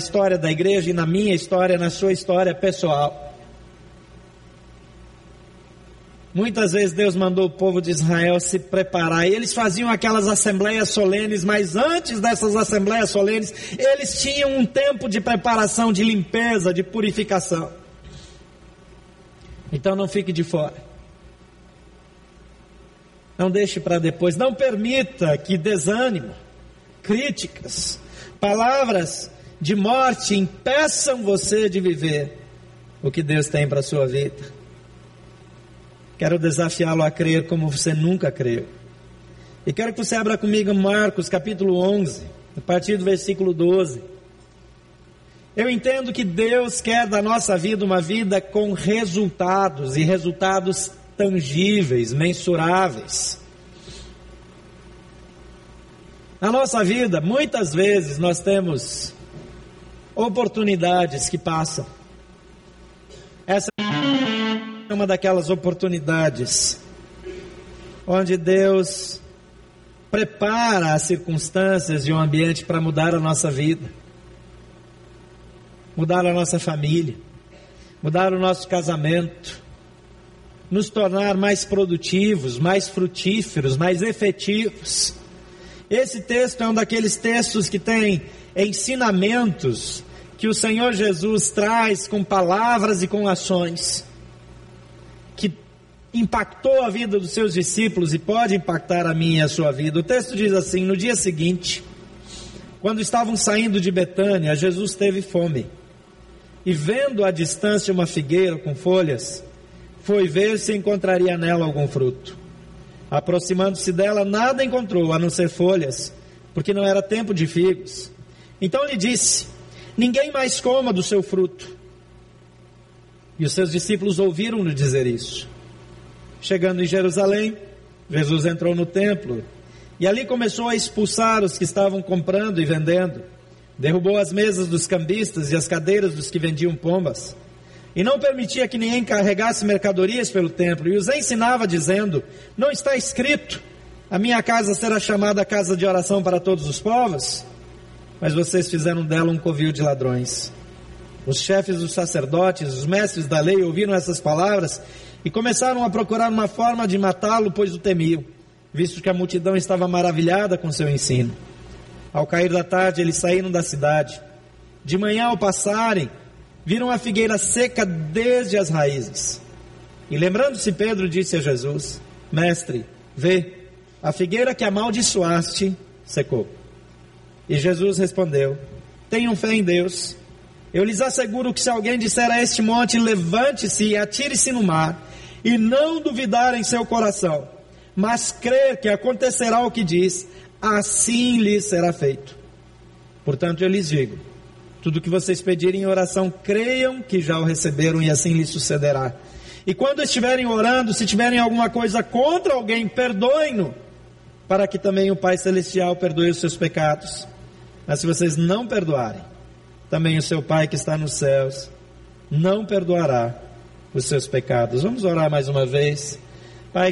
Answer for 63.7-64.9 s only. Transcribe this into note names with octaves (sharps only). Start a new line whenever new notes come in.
G#3
D3
C#4
C4
A3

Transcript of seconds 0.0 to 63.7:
história da igreja e na minha história, na sua história pessoal. Muitas vezes Deus mandou o povo de Israel se preparar, e eles faziam aquelas assembleias solenes, mas antes dessas assembleias solenes, eles tinham um tempo de preparação, de limpeza, de purificação. Então não fique de fora. Não deixe para depois, não permita que desânimo, críticas, palavras de morte impeçam você de viver o que Deus tem para a sua vida. Quero desafiá-lo a crer como você nunca creu. E quero que você abra comigo Marcos capítulo 11, a partir do versículo 12. Eu entendo que Deus quer da nossa vida uma vida com resultados e resultados tangíveis, mensuráveis. Na nossa vida, muitas vezes nós temos oportunidades que passam. Essa